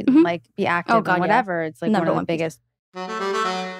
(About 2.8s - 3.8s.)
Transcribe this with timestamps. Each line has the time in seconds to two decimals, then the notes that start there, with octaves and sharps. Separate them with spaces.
2.95 F#3
3.08 A3
3.20 G3
3.33 A3
3.44 F#3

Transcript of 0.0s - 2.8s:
Mhm. Like be active Oh, God, and whatever. It's like Number one of the piece. biggest